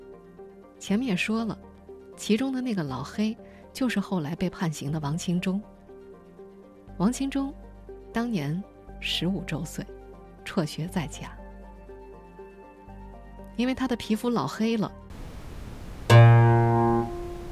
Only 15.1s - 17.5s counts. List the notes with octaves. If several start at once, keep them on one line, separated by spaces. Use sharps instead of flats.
A#2